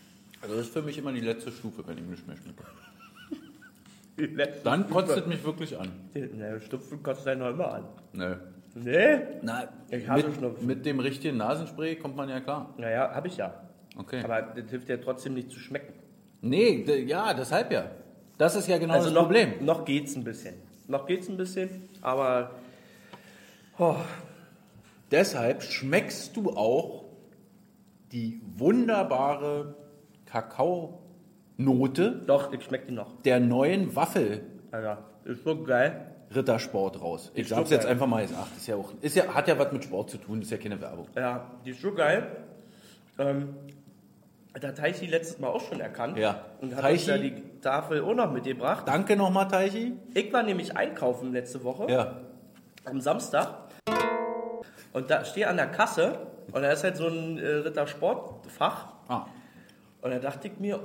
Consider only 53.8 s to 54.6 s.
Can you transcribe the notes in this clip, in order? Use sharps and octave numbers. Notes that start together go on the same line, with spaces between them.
A3 A#3 F4 B4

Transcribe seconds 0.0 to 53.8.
Also das ist für mich immer die letzte Stufe, wenn ich nicht mehr schmecke. Dann kotzt es mich wirklich an. Na, Stupfen kotzt einen noch immer an. Nö. Nee? Na, Ich hasse mit, Schnupfen. mit dem richtigen Nasenspray kommt man ja klar. Naja, habe ich ja. Okay. Aber das hilft ja trotzdem nicht zu schmecken. nee, ja, deshalb ja. Das ist ja genau also das noch, Problem. noch geht's ein bisschen. Noch geht's ein bisschen, aber oh, Deshalb schmeckst du auch die wunderbare Kakaonote doch, ich schmeckt die noch. der neuen Waffel Alter, ist so geil. Rittersport raus. Ich Ist sag's jetzt einfach mal gesagt. Ist ja auch, ist ja, hat ja was mit Sport zu tun, ist ja keine Werbung. Ja, die ist so geil. Ähm, da hat Taichi letztes Mal auch schon erkannt. Ja. Und hat Taichi- uns ja die Tafel auch noch mitgebracht. Danke nochmal, Teichi. Ich war nämlich einkaufen letzte Woche. Ja. am Samstag